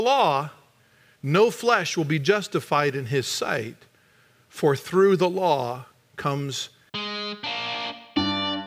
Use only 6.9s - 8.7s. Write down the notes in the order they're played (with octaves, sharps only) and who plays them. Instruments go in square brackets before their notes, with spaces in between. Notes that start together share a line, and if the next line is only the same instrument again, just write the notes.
[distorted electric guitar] G#3
A#3 D4
[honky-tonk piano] G2 [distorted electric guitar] D5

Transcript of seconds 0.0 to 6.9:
law, no flesh will be justified in his sight, for through the law comes